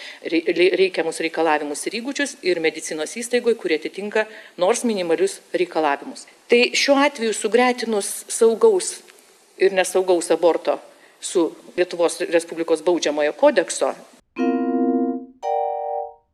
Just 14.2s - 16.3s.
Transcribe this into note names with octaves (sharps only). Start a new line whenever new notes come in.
B3 C4 E4 F4 A#4 F5
A#4 D5 F#5 G5 A#5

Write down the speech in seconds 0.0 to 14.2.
reikiamus reikalavimus ir įgūdžius ir medicinos įstaigoje, kurie atitinka nors minimalius reikalavimus. Tai šiuo atveju sugretinus saugaus ir nesaugaus aborto su Lietuvos Respublikos baudžiamojo kodekso